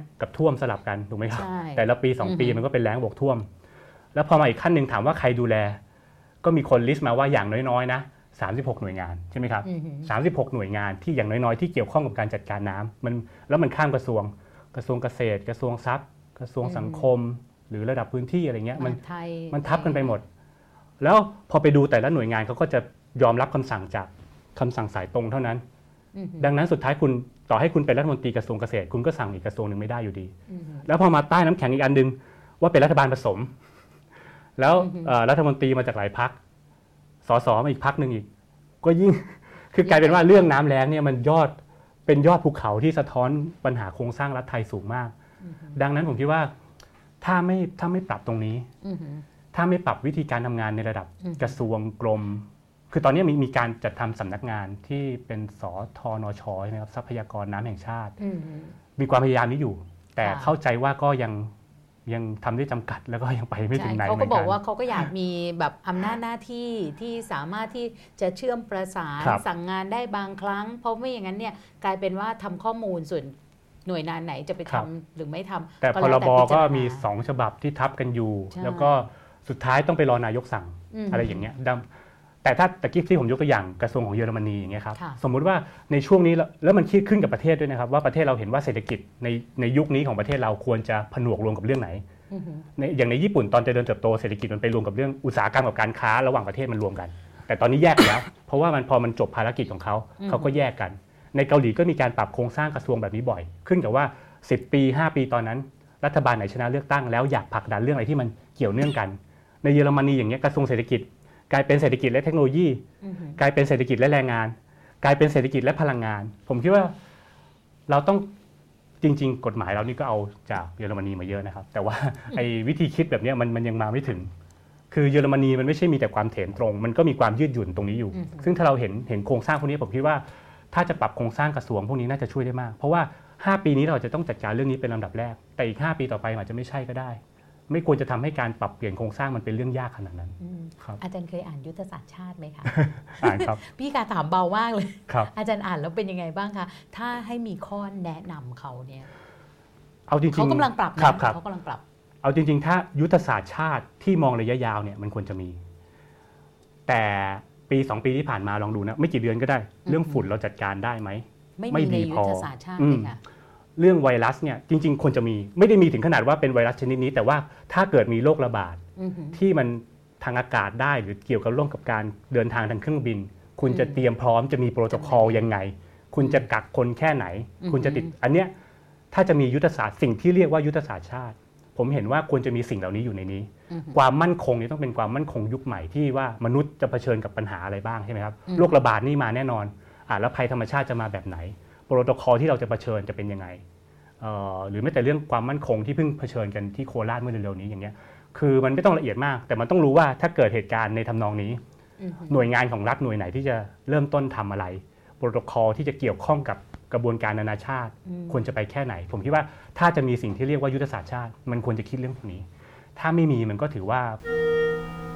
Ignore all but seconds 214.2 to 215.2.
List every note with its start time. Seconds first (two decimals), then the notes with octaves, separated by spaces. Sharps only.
214.25 G#2 E3 B3 A#4